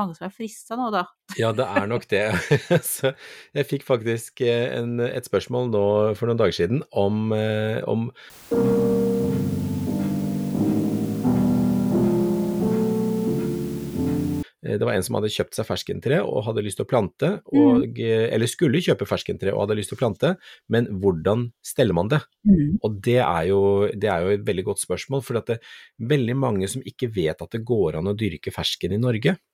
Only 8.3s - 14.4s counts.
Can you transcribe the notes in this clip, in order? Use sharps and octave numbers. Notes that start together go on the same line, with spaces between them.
C2 B2 G3 A#3 C#4
G1 F2 C3
G1 G2 D#3
A1 G#2 D#3
E2 B2 G3
C2 C3 F3 G#3
B2 F#3 A3
D2 C#3 F3
F1 F2 D3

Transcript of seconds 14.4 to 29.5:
eh, Det var en som hadde kjøpt seg ferskentre og hadde lyst til å plante, og, mm. eller skulle kjøpe ferskentre og hadde lyst til å plante, men hvordan steller man det? Og det er, jo, det er jo et veldig godt spørsmål, for det er veldig mange som ikke vet at det går an å dyrke fersken i Norge.